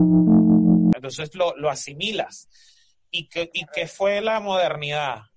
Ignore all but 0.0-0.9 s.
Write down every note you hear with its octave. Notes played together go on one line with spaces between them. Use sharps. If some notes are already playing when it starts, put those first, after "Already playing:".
Already playing: F3 D#4
A3
F3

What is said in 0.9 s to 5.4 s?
Entonces lo, lo asimilas. ¿Y qué, ¿Y qué fue la modernidad?